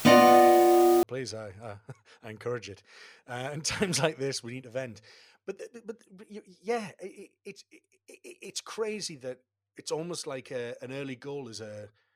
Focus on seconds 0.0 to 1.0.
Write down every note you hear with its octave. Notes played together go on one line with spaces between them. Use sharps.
B3 F4 D5 D#5 F#5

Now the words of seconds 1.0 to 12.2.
Please, I uh, I encourage it. Uh, in times like this, we need to vent. But but, but, yeah, it, it's it, it, it's crazy that it's almost like a, an early goal is a